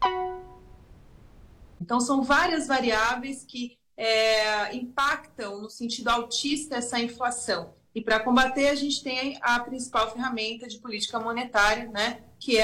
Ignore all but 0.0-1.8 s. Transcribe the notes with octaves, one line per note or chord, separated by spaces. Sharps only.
F#4 F#5 B5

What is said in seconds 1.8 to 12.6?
Então, são várias variáveis que é, impactam no sentido altista essa inflação. E para combater, a gente tem a principal ferramenta de política monetária, né, que é